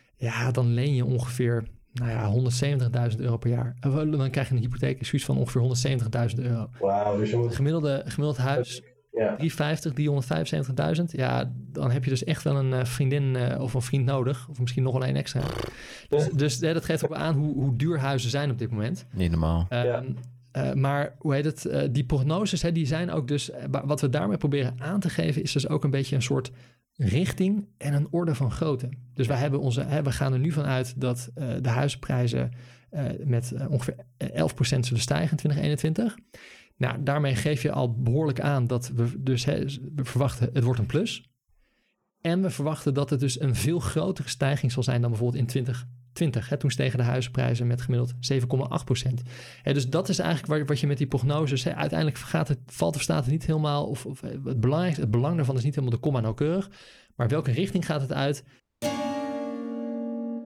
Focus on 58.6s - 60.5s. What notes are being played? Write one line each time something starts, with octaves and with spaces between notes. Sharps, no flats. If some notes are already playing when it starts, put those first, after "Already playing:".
A#3 C#4 D4 A#4 D5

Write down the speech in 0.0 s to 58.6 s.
Ja, dan leen je ongeveer nou ja, 170.000 euro per jaar. Dan krijg je een hypotheek, zoiets van ongeveer 170.000 euro. Wauw, dus je moet... Gemiddelde, gemiddeld huis ja. 350, 375.000. Ja, dan heb je dus echt wel een uh, vriendin uh, of een vriend nodig. Of misschien nog wel een extra. Dus, dus dat geeft ook aan hoe, hoe duur huizen zijn op dit moment. Niet normaal. Ja. Uh, maar hoe heet het? die prognoses, hè, die zijn ook dus. Wat we daarmee proberen aan te geven, is dus ook een beetje een soort richting en een orde van grootte. Dus wij hebben onze, hè, we gaan er nu vanuit dat de huizenprijzen met ongeveer 11% zullen stijgen in 2021. Nou, daarmee geef je al behoorlijk aan dat we dus we verwachten het wordt een plus. En we verwachten dat het dus een veel grotere stijging zal zijn dan bijvoorbeeld in 2020. Hè, toen stegen de huizenprijzen met gemiddeld 7,8 procent. Dus dat is eigenlijk wat je met die prognoses... Uiteindelijk gaat het, valt of staat het niet helemaal... Of, of het, belangrijkste, het belang daarvan is niet helemaal de komma nauwkeurig... maar welke richting gaat het uit...